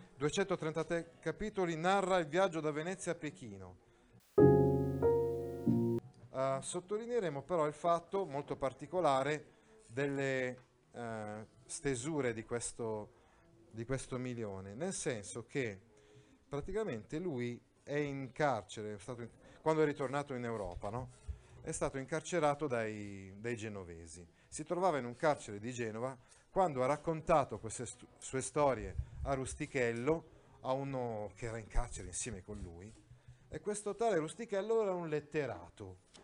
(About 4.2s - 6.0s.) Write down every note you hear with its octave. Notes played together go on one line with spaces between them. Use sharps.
F2 C#3 F#3 C4 G#4
A#4
A#2 F3 A#3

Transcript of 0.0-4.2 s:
233 capitoli narra il viaggio da Venezia a Pechino,